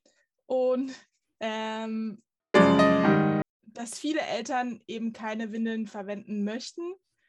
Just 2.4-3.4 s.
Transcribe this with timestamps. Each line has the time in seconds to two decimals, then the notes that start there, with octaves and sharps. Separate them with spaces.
2.54 F#2 C#3 F3 G#3 D5
2.79 D#5
3.04 G#2 D#3 G3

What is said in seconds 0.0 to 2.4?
und ähm,